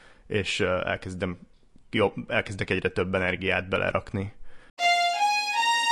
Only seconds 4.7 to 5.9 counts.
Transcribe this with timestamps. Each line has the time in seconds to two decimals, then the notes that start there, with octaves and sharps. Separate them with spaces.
4.80 F5
5.20 G#5
5.58 A#5